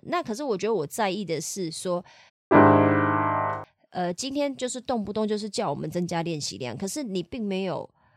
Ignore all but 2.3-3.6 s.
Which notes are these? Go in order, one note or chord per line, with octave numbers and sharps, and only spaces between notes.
G#2 D#3 D4 E4 G4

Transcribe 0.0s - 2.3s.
那可是我觉得我在意的是说，